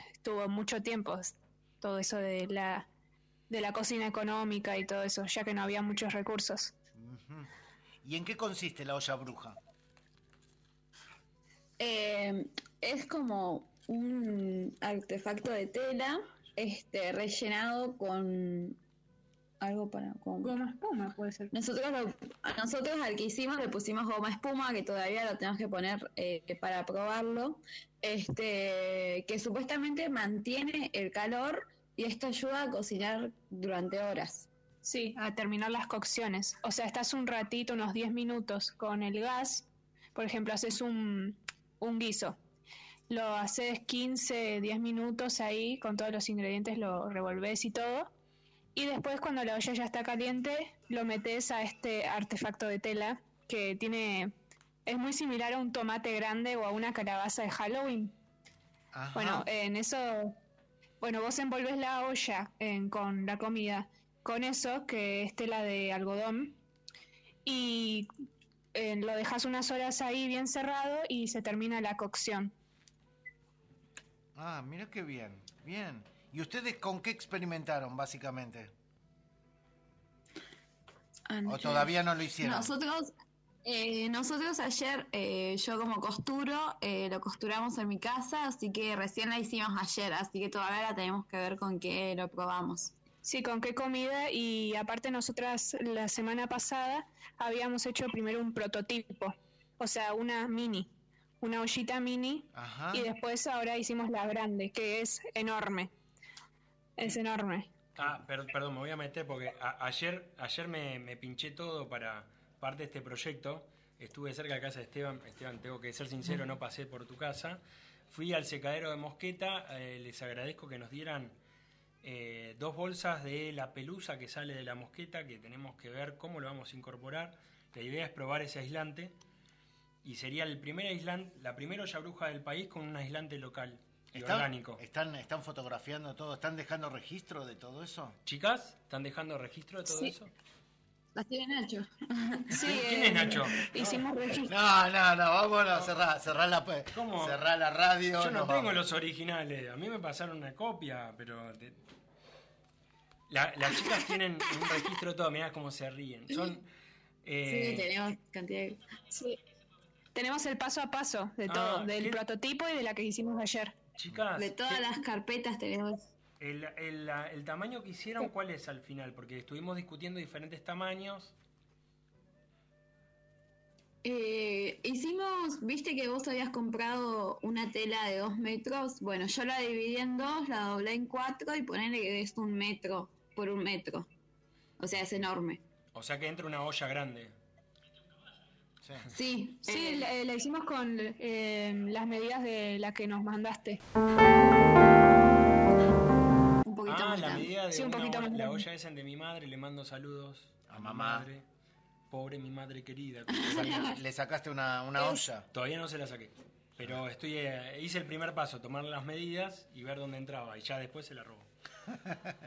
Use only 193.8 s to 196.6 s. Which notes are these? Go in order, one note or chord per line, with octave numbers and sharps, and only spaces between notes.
A3
D#2 A4
G4
C4
A4
D#3
F4
A3 G4
D#2
C4
D#3
G3
D2
C4
C3